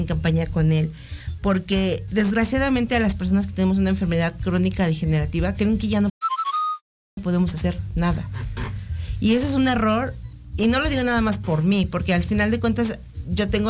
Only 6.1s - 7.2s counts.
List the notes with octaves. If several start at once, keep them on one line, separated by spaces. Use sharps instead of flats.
E6
C6
E6
C#6
D#6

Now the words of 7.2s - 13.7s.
podemos hacer nada. Y eso es un error, y no lo digo nada más por mí, porque al final de cuentas yo tengo